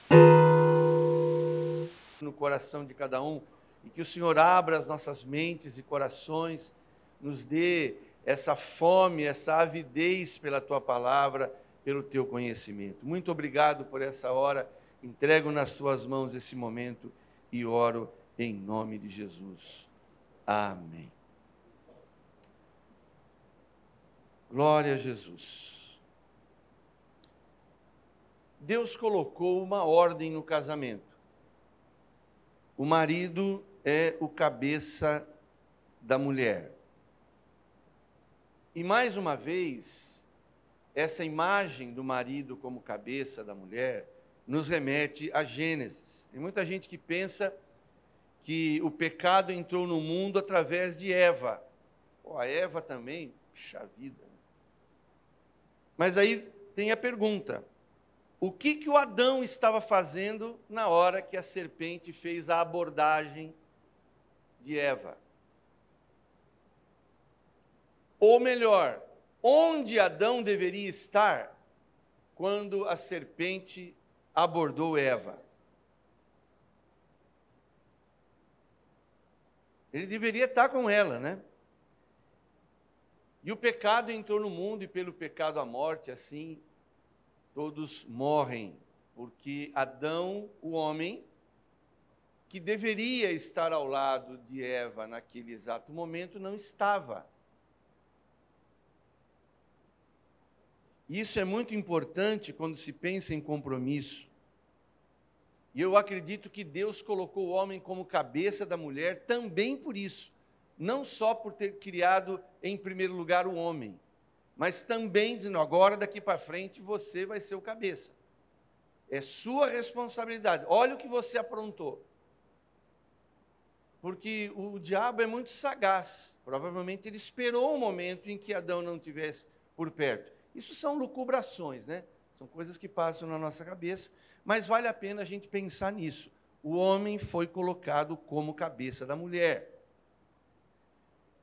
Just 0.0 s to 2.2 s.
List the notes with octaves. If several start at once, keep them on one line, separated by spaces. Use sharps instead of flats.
D#3 F4 G#4 B4 A5 A#5